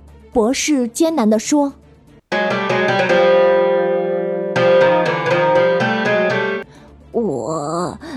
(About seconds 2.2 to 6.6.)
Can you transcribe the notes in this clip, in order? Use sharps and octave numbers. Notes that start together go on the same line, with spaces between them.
F#3 G#3
G3 A3
F#3 G#3
G3
F#3
F3 G3
F3 G3
D#3 F3
D3 E3
E3
D#3 F3
F3 G3
G3 A3
F#3 G#3
G3 A3